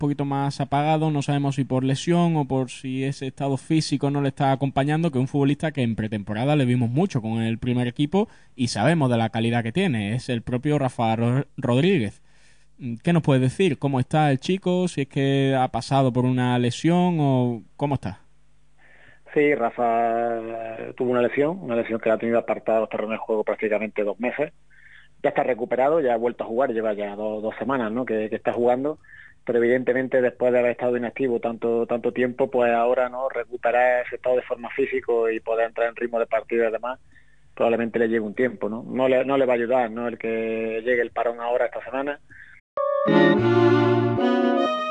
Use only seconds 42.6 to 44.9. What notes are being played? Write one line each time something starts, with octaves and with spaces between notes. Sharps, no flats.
C#5 D5
E3 G#3 C#4 D4 F4 A#6
A#2 D4 F4 F#4
B3 C#4 F4 F#4
D#5